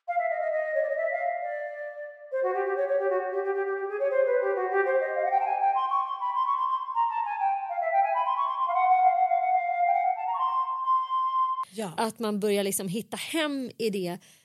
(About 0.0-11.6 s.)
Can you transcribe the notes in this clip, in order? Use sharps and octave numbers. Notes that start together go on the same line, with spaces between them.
F5
E5
D#5
D#5
D#5
C#5
D5
D#5
E5
F5
D5
C5
F#4
G4
G4
C#5
C#5
G4
F#4
G4
G4
G4
G4
G4
G#4
C#5
C5
B4
G4
F#4
G4
C5
D#5
F5
F#5
G5
A5
G#5
G5
C6
C#6
C6
B5
C6
C#6
C6
C6
A#5
A5
G#5
G5
F5
E5
G5
G#5
B5
C6
C#6
C6
C6
F5
F#5
F#5
F5
F#5
F5
F#5
F5
G5
F#5
A5
A#5
C#6
C6
C6